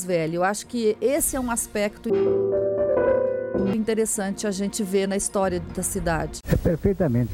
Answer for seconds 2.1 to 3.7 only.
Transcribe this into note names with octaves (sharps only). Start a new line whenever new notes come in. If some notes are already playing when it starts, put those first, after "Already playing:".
Already playing: A2 F#3 G4
B4
D5
D5
C5
B4
C5
B2 G3 B4